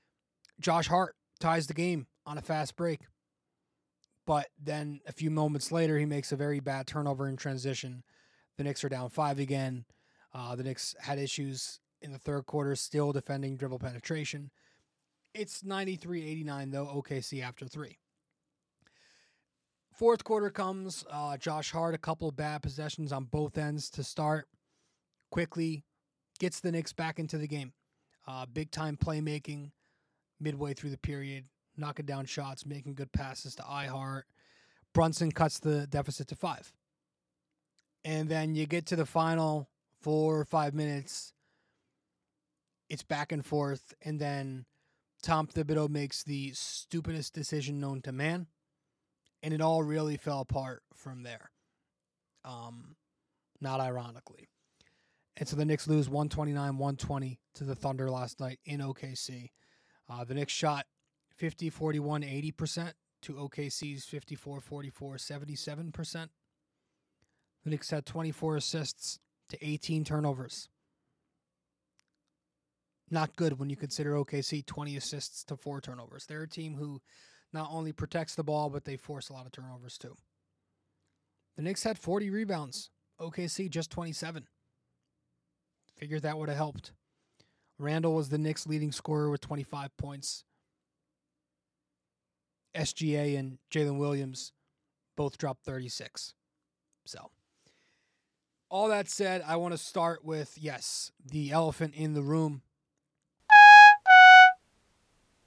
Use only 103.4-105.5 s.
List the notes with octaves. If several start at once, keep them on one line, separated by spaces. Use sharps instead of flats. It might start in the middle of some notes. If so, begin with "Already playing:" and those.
G#5
F#5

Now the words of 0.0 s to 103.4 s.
Josh Hart ties the game on a fast break. But then a few moments later, he makes a very bad turnover in transition. The Knicks are down five again. Uh, the Knicks had issues in the third quarter, still defending dribble penetration. It's 93 89, though, OKC after three. Fourth quarter comes. Uh, Josh Hart, a couple of bad possessions on both ends to start. Quickley gets the Knicks back into the game. Uh, big time playmaking midway through the period, knocking down shots, making good passes to I-Hart. Brunson cuts the deficit to five. And then you get to the final four or five minutes. It's back and forth. And then Tom Thibodeau makes the stupidest decision known to man. And it all really fell apart from there. Um, not ironically. And so the Knicks lose 129 120 to the Thunder last night in OKC. Uh, the Knicks shot 50 41 80% to OKC's 54 44 77%. The Knicks had 24 assists to 18 turnovers. Not good when you consider OKC 20 assists to four turnovers. They're a team who not only protects the ball, but they force a lot of turnovers too. The Knicks had 40 rebounds. OKC just 27. Figured that would have helped. Randle was the Knicks' leading scorer with 25 points. SGA and Jalen Williams both dropped 36. So, all that said, I want to start with yes, the elephant in the room.